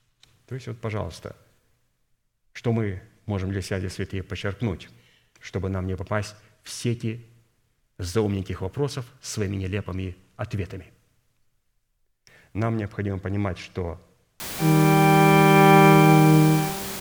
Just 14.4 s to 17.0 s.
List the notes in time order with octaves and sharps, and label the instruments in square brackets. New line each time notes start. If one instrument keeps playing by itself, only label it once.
[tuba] D#3 [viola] G3 G5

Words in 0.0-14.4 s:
То есть вот, пожалуйста, что мы можем для себя, святые, подчеркнуть, чтобы нам не попасть в сети заумненьких вопросов своими нелепыми ответами. Нам необходимо понимать, что